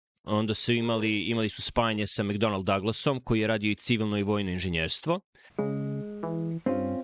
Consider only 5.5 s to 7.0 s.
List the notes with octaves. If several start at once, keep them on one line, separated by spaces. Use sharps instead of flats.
C#3 G#3
E3
G2 C4 C#4 F4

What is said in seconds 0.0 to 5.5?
onda su imali, imali su spajanje sa McDonnell Douglasom koji je radio i civilno i vojno inženjerstvo.